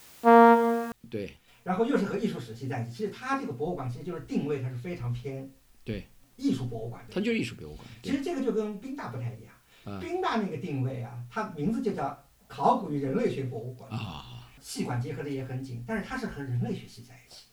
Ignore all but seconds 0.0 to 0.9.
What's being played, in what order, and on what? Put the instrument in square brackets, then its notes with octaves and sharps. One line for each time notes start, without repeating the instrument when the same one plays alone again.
[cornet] A#3